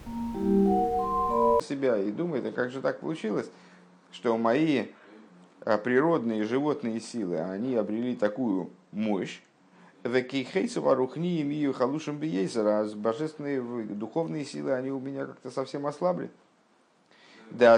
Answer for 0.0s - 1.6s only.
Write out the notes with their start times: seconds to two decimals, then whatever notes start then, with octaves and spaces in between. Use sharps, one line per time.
0.06 A#3
0.34 G3 E4 G4
0.66 A#4 F#5
0.99 C6
1.28 A#3 A#4 D5 B5